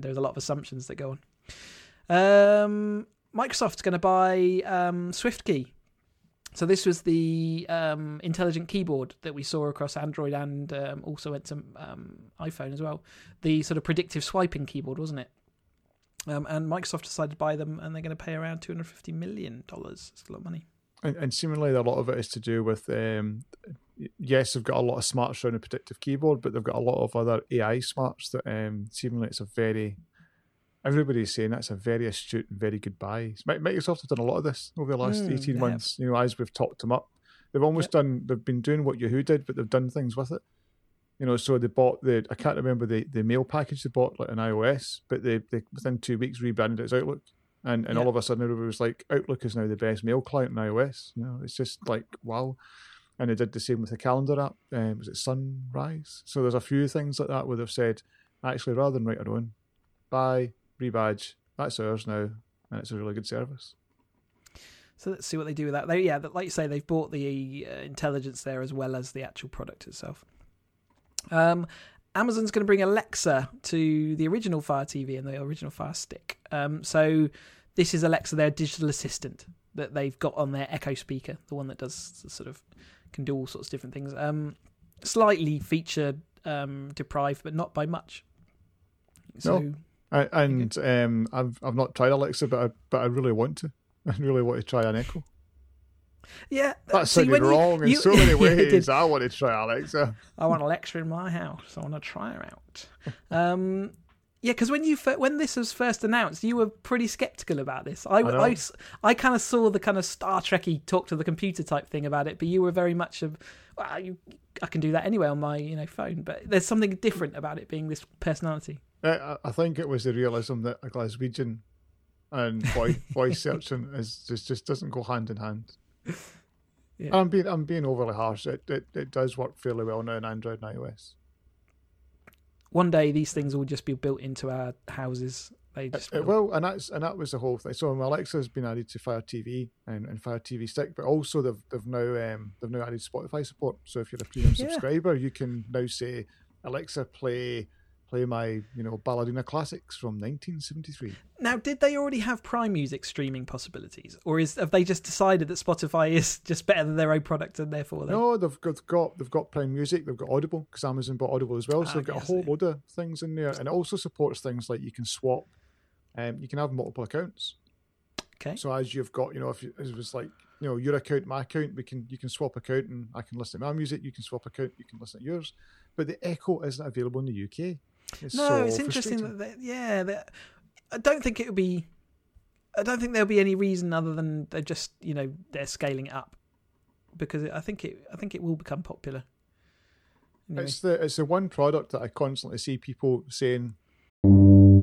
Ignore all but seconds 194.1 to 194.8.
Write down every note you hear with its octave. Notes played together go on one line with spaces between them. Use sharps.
G2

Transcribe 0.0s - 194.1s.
There's a lot of assumptions that go on. Um, Microsoft's going to buy um, SwiftKey. So this was the um, intelligent keyboard that we saw across Android and um, also went to um, iPhone as well. The sort of predictive swiping keyboard, wasn't it? Um, and Microsoft decided to buy them, and they're going to pay around two hundred fifty million dollars. It's a lot of money. And, and seemingly a lot of it is to do with um, yes, they've got a lot of smarts around the predictive keyboard, but they've got a lot of other AI smarts that um, seemingly it's a very everybody's saying that's a very astute and very good buy. Microsoft have done a lot of this over the last Mm, eighteen months. You know, as we've talked them up, they've almost done. They've been doing what Yahoo did, but they've done things with it. You know, so they bought the I can't remember the, the mail package they bought like an iOS, but they, they within two weeks rebranded it as Outlook. And and all of a sudden everybody was like, Outlook is now the best mail client in iOS. You know, it's just like wow. And they did the same with the calendar app. Um, was it Sunrise? So there's a few things like that where they've said, actually, rather than write our own, buy, rebadge, that's ours now, and it's a really good service. So let's see what they do with that. They, yeah, like you say, they've bought the uh, intelligence there as well as the actual product itself. Um, Amazon's going to bring Alexa to the original Fire TV and the original Fire Stick. Um, so this is Alexa, their digital assistant that they've got on their Echo speaker, the one that does sort of can do all sorts of different things. Um, slightly feature um, deprived, but not by much. So No. I, and um, I've I've not tried Alexa, but I, but I really want to. I really want to try an Echo. yeah, That see, sounded when you- wrong in you- so many ways. I want to try Alexa. I want Alexa in my house. I want to try her out. Um, yeah, because when you when this was first announced, you were pretty skeptical about this. I. I, s- I kind of saw the kind of Star Trekky talk to the computer type thing about it, but you were very much of, well, you, I can do that anyway on my you know phone. But there's something different about it being this personality. I, I- I think it was the realism that a Glaswegian and voice, voice searching is just just doesn't go hand in hand. Yeah. I'm being I'm being overly harsh. It, it it does work fairly well now in Android and iOS. One day these things will just be built into our houses. They just It will, and that's and that was the whole thing. So Alexa's been added to Fire TV and, and Fire TV Stick, but also they've they've now um, they've now added Spotify support. So if you're a premium Yeah. subscriber, you can now say Alexa play play my you know Ballerina classics from 1973. Now, did they already have Prime Music streaming possibilities, or is have they just decided that Spotify is just better than their own product and therefore they No, they've got, they've got they've got Prime Music, they've got Audible because Amazon bought Audible as well. So Ah, they've got yes, a whole load of things in there, and it also supports things like you can swap. Um, you can have multiple accounts. Okay. So as you've got, you know, if it was like, you know, your account, my account, we can you can swap account, and I can listen to my music. You can swap account, you can listen to yours. But the Echo isn't available in the UK. It's No, it's interesting that they, yeah, they, I don't think it would be. I don't think there'll be any reason other than they're just you know they're scaling it up because I think it I think it will become popular. Anyway. It's the it's the one product that I constantly see people saying